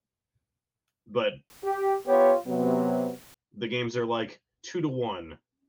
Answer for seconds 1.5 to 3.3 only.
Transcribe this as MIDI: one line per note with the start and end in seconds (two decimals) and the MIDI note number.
1.64 1.94 67
2.07 2.35 59
2.07 2.35 65
2.07 2.35 67
2.07 2.35 73
2.47 3.11 48
2.47 3.11 54
2.47 3.11 59